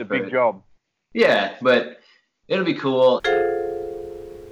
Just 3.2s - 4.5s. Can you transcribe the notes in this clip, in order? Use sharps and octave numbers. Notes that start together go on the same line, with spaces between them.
F4 G#4 A4 C5 F5 F#5